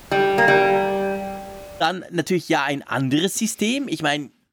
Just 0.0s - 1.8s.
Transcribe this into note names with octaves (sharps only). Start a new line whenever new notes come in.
G3
A#3
G3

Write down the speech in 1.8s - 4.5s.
dann natürlich ja ein anderes System. Ich meine,